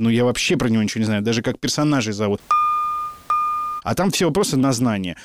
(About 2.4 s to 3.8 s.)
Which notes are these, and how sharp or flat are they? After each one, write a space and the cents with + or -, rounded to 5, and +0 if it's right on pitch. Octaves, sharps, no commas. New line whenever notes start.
D#6 -40
D#6 -40